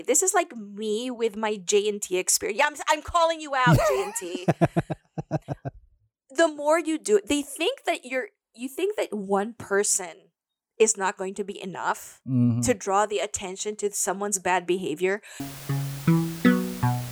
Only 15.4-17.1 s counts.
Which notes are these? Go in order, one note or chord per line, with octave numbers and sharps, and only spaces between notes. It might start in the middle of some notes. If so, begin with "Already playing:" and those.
Already playing: C#3
C#3
E3
F#3 B3
B2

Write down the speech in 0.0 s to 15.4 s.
This is like me with my J and T experience. Yeah, I'm, I'm calling you out, J and T. The more you do, it, they think that you're, you think that one person is not going to be enough mhm. to draw the attention to someone's bad behavior,